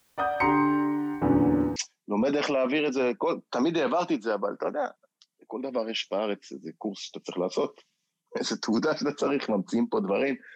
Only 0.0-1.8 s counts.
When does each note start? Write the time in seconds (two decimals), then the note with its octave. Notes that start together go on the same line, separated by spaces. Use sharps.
0.18 D5 F#5 D#6 G6
0.40 D3 G4 A#5 C6 C#7
1.21 E2 A#2 D3 F#3 B3 C#4